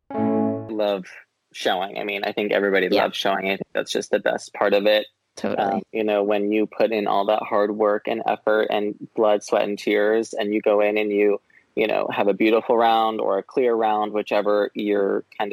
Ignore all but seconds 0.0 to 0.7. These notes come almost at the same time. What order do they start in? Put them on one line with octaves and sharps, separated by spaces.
C#4 A3 A2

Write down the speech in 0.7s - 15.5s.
love showing i mean i think everybody yeah. loves showing i think that's just the best part of it totally um, you know when you put in all that hard work and effort and blood sweat and tears and you go in and you you know, have a beautiful round or a clear round, whichever your kind